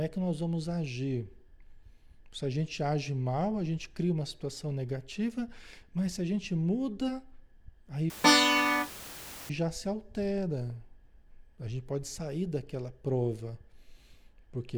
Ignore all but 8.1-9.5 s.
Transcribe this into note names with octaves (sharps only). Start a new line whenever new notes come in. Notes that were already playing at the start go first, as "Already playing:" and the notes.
B3 D4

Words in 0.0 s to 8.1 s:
é que nós vamos agir? Se a gente age mal, a gente cria uma situação negativa, mas se a gente muda, aí